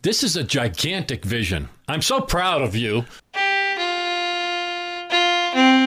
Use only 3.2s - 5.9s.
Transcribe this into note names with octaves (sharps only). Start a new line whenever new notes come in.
G4
F4
F4
C4